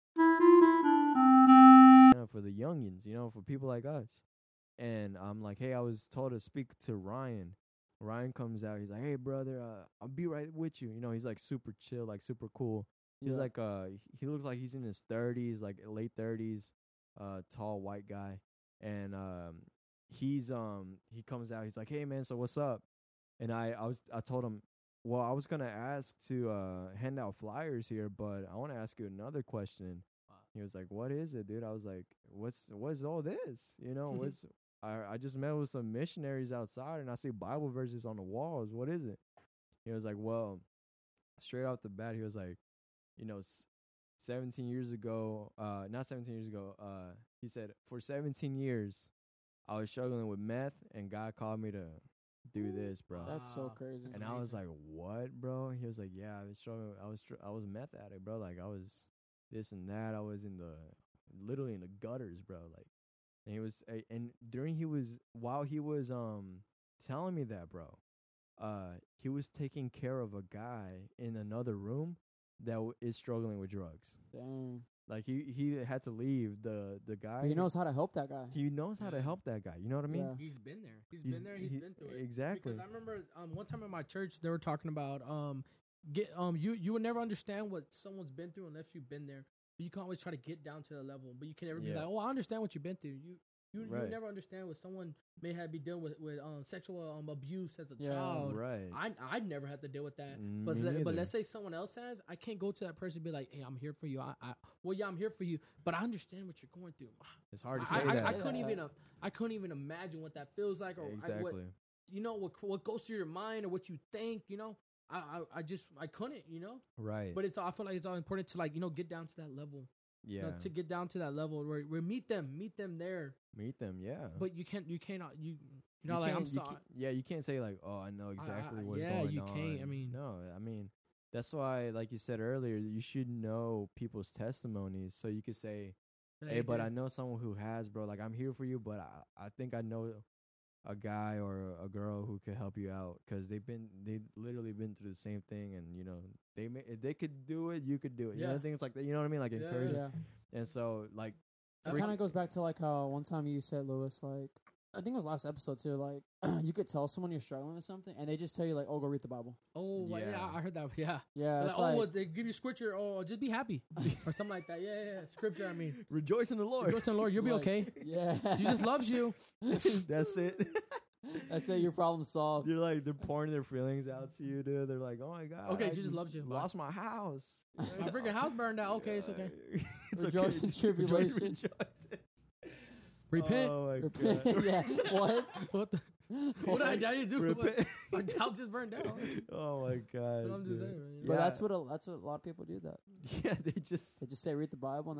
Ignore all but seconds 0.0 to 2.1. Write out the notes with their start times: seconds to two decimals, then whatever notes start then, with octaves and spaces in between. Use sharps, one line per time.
0.18 E4
0.40 F4
0.61 E4
0.83 D4
1.15 C4
1.47 C4